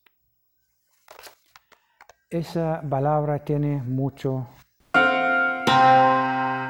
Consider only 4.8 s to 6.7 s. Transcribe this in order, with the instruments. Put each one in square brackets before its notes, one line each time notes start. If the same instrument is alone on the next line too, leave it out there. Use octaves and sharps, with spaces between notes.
[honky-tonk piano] C4 F#5 [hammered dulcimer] F5
[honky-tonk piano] C3 A#5 [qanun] C4